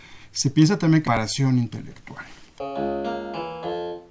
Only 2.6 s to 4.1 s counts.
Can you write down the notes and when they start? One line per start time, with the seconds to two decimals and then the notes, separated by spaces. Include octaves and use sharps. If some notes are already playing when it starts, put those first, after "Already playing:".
Already playing: C#3
2.76 C#2
3.05 A#3
3.34 E3
3.63 F2